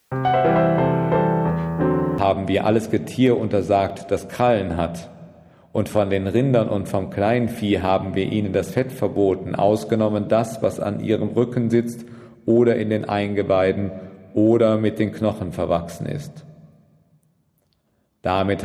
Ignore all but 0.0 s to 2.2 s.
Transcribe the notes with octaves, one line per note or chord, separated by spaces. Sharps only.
C3
F#5
C5 E5
E3 G3
C5 E5
C3 A4 C5
E3 G3 A4 C5
E2
D3 F#3 C4